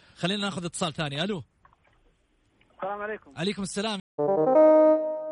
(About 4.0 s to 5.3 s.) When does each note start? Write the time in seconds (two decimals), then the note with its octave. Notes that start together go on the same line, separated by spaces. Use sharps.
4.19 D3
4.28 G3
4.37 D#3
4.46 C4
4.55 D#4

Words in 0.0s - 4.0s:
خلينا ناخذ اتصال ثاني. ألو. السلام عليكم. عليكم السلام.